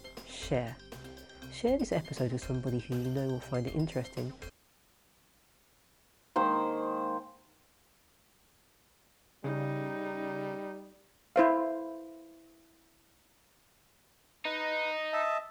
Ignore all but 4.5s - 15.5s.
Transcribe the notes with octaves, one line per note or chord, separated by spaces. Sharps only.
D#3 G#3 A#3 C5
C#3 G3 D#4
E4 C5 F5
D#4 B4
D#5 E5 A5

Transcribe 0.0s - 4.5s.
share. Share this episode with somebody who you know will find it interesting